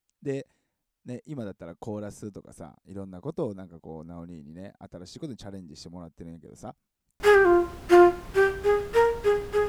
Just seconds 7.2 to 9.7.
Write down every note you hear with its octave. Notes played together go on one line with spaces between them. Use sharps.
G#4
G4
F4
F4
G4
G#4
A#4
G#4
G#4